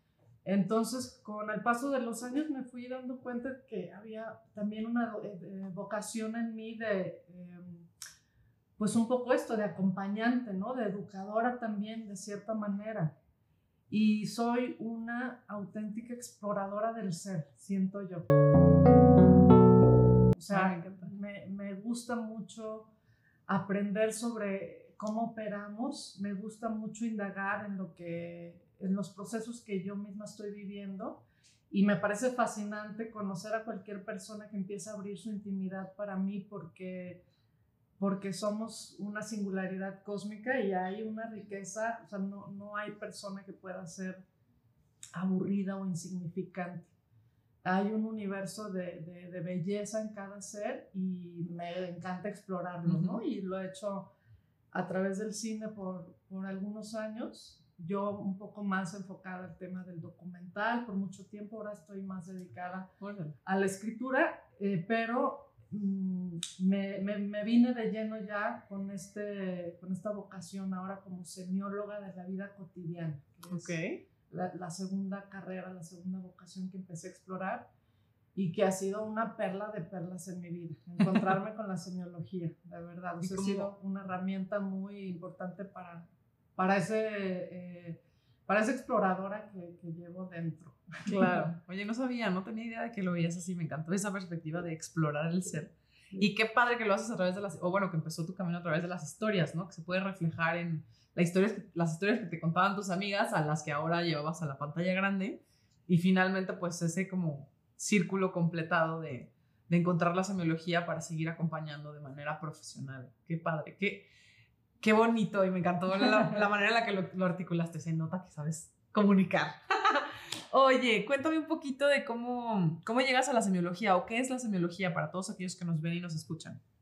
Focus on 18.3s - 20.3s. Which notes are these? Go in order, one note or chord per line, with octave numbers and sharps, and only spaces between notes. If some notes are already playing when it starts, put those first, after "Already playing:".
Already playing: D3 C#5
F2
B3
F#3
B2 A4
B1